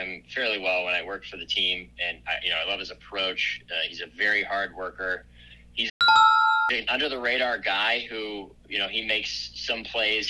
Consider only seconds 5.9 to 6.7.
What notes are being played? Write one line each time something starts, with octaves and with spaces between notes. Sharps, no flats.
F6
A5
E6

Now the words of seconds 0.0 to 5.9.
him fairly well when I worked for the team, and I, you know I love his approach. Uh, he's a very hard worker. He's